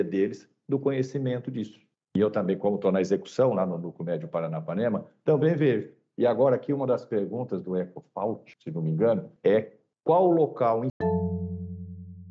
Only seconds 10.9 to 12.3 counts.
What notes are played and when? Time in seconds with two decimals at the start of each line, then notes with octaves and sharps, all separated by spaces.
11.00 F#2 F3 F#3 A4 E5 A5